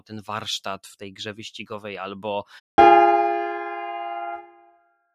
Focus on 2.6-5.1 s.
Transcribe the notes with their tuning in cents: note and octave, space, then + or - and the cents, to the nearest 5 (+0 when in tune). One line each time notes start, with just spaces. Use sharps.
F4 -20 G#4 -15 G5 +45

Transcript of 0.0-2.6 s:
ten warsztat w tej grze wyścigowej, albo